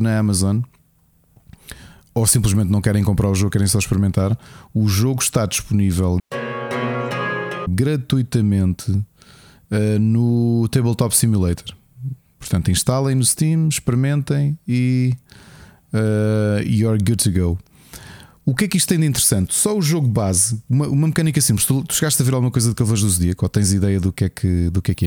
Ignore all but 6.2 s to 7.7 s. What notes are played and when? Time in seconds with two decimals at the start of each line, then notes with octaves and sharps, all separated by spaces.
6.32 B2 A#3 C#4
6.71 B2 A#3 C#4
7.11 F3 G#3 D#4
7.51 F3